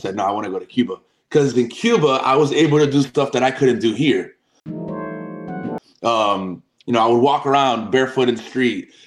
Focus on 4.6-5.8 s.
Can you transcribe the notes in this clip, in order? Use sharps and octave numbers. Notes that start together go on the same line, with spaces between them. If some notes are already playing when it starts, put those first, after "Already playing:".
E3 F3 G3 A3 D#4
A3 C5 C#5
E3 F#3 C4 F#5
A#3 B3 D4 E4 G4 A4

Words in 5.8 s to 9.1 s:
Um, you know, I would walk around barefoot in the street.